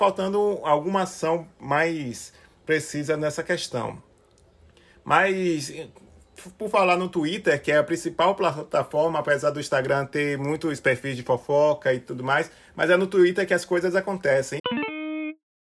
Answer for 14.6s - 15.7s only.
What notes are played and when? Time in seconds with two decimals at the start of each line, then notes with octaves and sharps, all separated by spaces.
14.66 B4
14.71 A#3
14.77 D4
14.82 A4
14.88 D#4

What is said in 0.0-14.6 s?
faltando alguma ação mais precisa nessa questão. Mas por falar no Twitter, que é a principal plataforma, apesar do Instagram ter muitos perfis de fofoca e tudo mais, mas é no Twitter que as coisas acontecem.